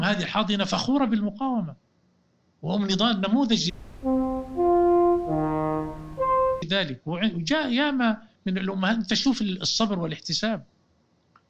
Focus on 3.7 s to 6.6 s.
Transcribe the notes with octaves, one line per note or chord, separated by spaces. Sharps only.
C4
F4
D#3
C5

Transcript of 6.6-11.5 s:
لذلك. وجاء ياما من الأمهات. أنت الصبر والاحتساب.